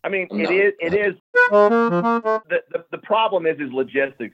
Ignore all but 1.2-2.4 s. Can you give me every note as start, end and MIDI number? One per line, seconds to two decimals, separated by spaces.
1.36 1.46 71
1.52 1.67 56
1.70 1.88 58
1.90 1.99 53
2.03 2.17 58
2.25 2.36 57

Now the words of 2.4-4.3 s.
The, the, the problem is is logistics.